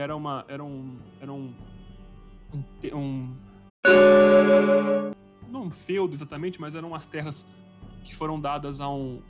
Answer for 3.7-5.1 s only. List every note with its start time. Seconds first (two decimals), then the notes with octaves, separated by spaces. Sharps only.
3.85 D3 G#3 F#4 C#5 F#6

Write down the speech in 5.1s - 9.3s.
não um feudo exatamente, mas eram as terras que foram dadas a um,